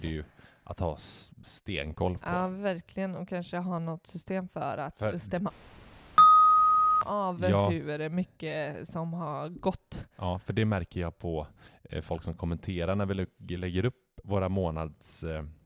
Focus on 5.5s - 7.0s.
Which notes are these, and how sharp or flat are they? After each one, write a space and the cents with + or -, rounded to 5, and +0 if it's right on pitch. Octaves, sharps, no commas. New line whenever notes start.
D#6 +15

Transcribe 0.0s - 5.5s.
det ju att ha stenkoll på. Ja, verkligen. Och kanske ha något system för att För- stämma